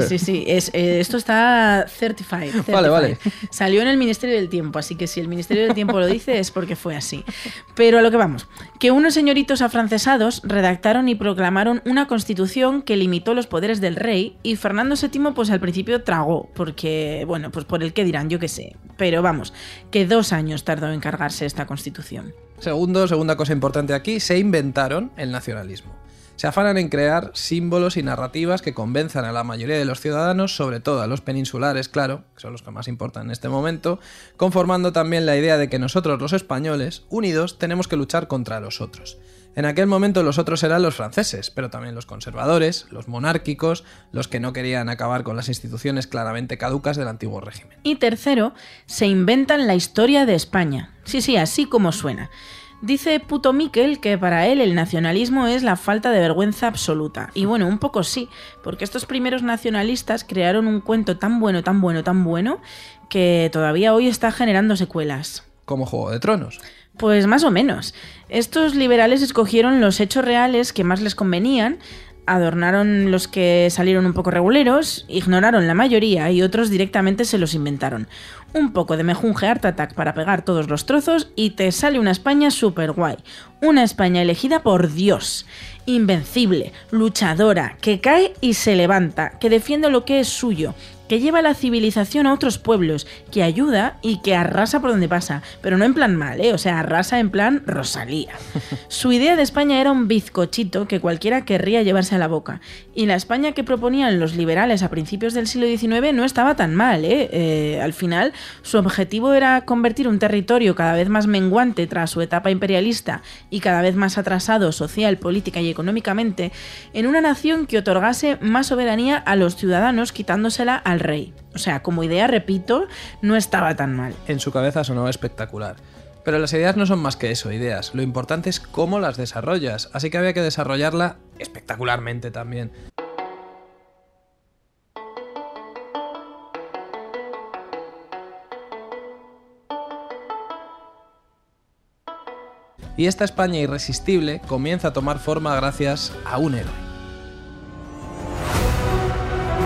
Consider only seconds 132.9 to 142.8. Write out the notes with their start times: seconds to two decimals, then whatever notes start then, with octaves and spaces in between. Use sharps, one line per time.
132.98 E3
133.18 F#3
134.96 A3
135.17 B3
135.36 D4
135.56 A3
135.76 B3
135.95 D4
136.15 E4
136.54 E3
136.74 F#3
136.93 A3
137.14 B3
137.33 A3
137.54 F#3
137.73 E3
138.12 F#3
138.52 B3
138.72 A3
138.92 B3
139.70 D4
139.91 D4
140.10 B3
140.30 A4
140.50 E4
142.08 E4
142.27 B3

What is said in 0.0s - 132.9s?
Sí, sí, sí. Es, eh, esto está certified, certified. Vale, vale. Salió en el Ministerio del Tiempo, así que si el Ministerio del Tiempo lo dice es porque fue así. Pero a lo que vamos, que unos señoritos afrancesados redactaron y proclamaron una constitución que limitó los poderes del rey y Fernando VII pues al principio tragó, porque, bueno, pues por el que dirán, yo qué sé. Pero vamos, que dos años tardó en cargarse esta constitución. Segundo, segunda cosa importante aquí, se inventaron el nacionalismo se afanan en crear símbolos y narrativas que convenzan a la mayoría de los ciudadanos, sobre todo a los peninsulares, claro, que son los que más importan en este momento, conformando también la idea de que nosotros los españoles, unidos, tenemos que luchar contra los otros. En aquel momento los otros eran los franceses, pero también los conservadores, los monárquicos, los que no querían acabar con las instituciones claramente caducas del antiguo régimen. Y tercero, se inventan la historia de España. Sí, sí, así como suena. Dice Puto Miquel que para él el nacionalismo es la falta de vergüenza absoluta. Y bueno, un poco sí, porque estos primeros nacionalistas crearon un cuento tan bueno, tan bueno, tan bueno, que todavía hoy está generando secuelas. Como Juego de Tronos. Pues más o menos. Estos liberales escogieron los hechos reales que más les convenían, adornaron los que salieron un poco reguleros, ignoraron la mayoría y otros directamente se los inventaron un poco de mejunje Art Attack para pegar todos los trozos y te sale una España super guay. Una España elegida por Dios. Invencible, luchadora, que cae y se levanta, que defiende lo que es suyo, que lleva la civilización a otros pueblos, que ayuda y que arrasa por donde pasa, pero no en plan mal, ¿eh? o sea, arrasa en plan Rosalía. Su idea de España era un bizcochito que cualquiera querría llevarse a la boca, y la España que proponían los liberales a principios del siglo XIX no estaba tan mal, ¿eh? eh al final, su objetivo era convertir un territorio cada vez más menguante tras su etapa imperialista y cada vez más atrasado social, política y económicamente, en una nación que otorgase más soberanía a los ciudadanos quitándosela a rey. O sea, como idea, repito, no estaba tan mal. En su cabeza sonaba espectacular. Pero las ideas no son más que eso, ideas. Lo importante es cómo las desarrollas, así que había que desarrollarla espectacularmente también.